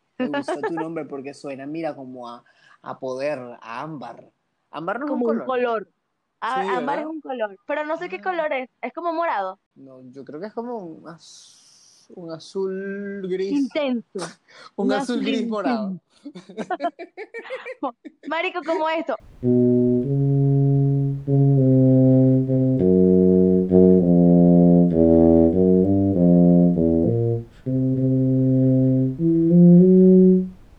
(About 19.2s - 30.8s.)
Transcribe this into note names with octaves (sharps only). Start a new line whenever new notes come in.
B2
C#3
C#3
C3
C3
F#2
F#2
F2
E2
F#2
G2
F2
E2
A#2
C3
C3
E3
F3
F#3